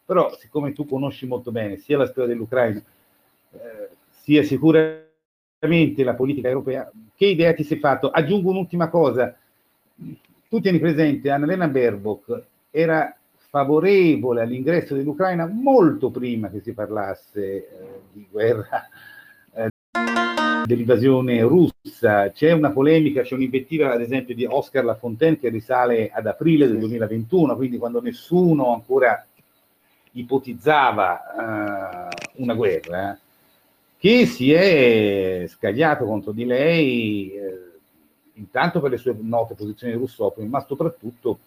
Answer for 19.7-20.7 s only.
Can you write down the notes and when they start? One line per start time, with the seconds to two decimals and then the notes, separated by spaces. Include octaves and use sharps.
19.95 A#3 F4
20.07 G4
20.16 F4
20.37 A#3 D#4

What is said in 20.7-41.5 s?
dell'invasione russa. C'è una polemica, c'è un'invettiva ad esempio di Oscar Lafontaine che risale ad aprile del 2021, quindi quando nessuno ancora ipotizzava eh, una guerra, che si è scagliato contro di lei eh, intanto per le sue note posizioni russofone, ma soprattutto